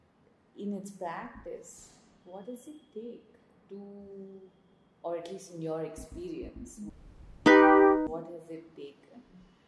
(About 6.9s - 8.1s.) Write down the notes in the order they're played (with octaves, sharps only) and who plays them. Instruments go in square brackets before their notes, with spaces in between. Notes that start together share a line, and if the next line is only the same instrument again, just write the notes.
[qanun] D#4 B4 [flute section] G4